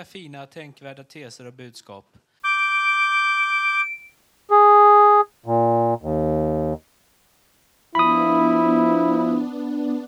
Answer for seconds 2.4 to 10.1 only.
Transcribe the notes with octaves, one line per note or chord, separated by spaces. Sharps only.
D6 G6 D7
G#4
A#2
D#2
F3 B3 D4 E4 B5 D#6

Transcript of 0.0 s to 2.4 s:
fina, tänkvärda teser och budskap.